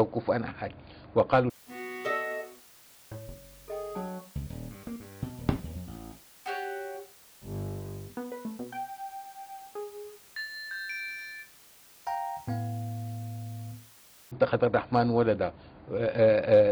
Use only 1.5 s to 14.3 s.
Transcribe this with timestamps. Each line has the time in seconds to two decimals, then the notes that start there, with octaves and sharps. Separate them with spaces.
1.69 B3 F#4
2.05 A4 D#5 E5
3.11 A2 C#5
3.28 F#1
3.68 G#4 A4 D#5 G5
3.95 F#3 D4 G5 A5
4.35 C#2
4.50 D#1
4.70 G2
4.87 A#3
5.00 G2
5.22 B2
5.38 D#1
5.52 F2
5.64 D#2
5.75 F2
5.87 A1
6.46 F#4 G4 C#5
7.43 G1
8.17 B3
8.32 B4
8.45 A3
8.59 B2
8.72 G5
9.75 G#4
10.36 A6
10.71 G6
10.89 D7
12.07 F5 G5 A#5
12.47 A2 B3 F5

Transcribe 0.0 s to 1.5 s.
كفوا أحد. وقالوا